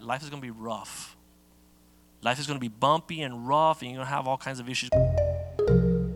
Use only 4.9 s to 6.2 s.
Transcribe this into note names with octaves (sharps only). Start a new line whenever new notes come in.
G1 F2 C3 D#5
D5
G#4
C2 C3 F3 A#4